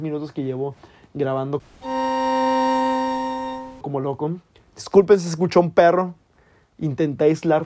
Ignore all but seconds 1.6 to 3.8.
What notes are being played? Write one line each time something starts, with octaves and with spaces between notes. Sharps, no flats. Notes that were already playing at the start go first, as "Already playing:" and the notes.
C4 A#5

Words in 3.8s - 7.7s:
como loco. Disculpen si escuchó un perro. Intenté aislar